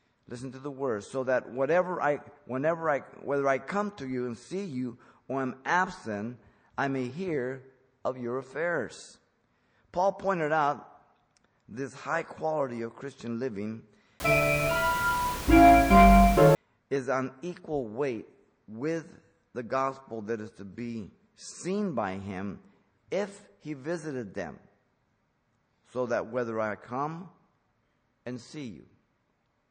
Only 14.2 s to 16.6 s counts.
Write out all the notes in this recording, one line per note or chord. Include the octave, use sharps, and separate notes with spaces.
D3 E5 D7 D#7
B5 F6
A1 C#4 E4 F5 G#6 D7
G1 G3 F5 C6 D7
D#3 F4 A4 C#5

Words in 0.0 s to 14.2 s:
Listen to the words, so that whatever I, whenever I, whether I come to you and see you or am absent, I may hear of your affairs. Paul pointed out this high quality of Christian living